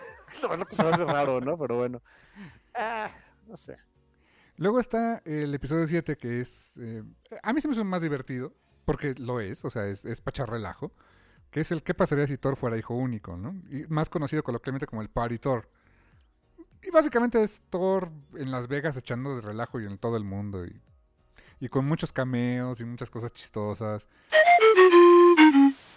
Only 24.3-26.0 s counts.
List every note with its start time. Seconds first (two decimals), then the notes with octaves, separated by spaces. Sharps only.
24.33 D#5
24.45 F5
24.60 A4
24.75 F#4
24.91 F4
25.37 D#4
25.52 C#4